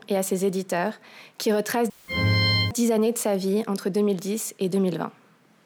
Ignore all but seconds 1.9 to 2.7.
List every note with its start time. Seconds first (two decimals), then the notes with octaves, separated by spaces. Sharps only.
2.10 F2 G#2 C5 C6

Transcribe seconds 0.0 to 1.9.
et à ses éditeurs qui retrace